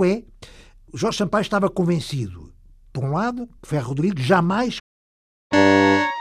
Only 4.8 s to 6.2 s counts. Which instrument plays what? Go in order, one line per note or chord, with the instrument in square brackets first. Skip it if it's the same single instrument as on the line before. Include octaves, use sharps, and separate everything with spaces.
[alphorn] G2 [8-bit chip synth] D4 [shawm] C#5 [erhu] A#5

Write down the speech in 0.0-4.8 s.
é, Jorge Sampaio estava convencido, por um lado, que Ferro Rodrigues jamais